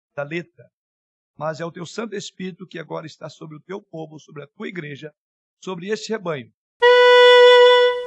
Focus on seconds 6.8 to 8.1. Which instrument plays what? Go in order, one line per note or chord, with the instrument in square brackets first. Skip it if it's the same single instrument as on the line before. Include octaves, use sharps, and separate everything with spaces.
[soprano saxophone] B4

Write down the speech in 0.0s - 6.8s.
da letra. Mas é o teu Santo Espírito que agora está sobre o teu povo, sobre a tua igreja, sobre este rebanho.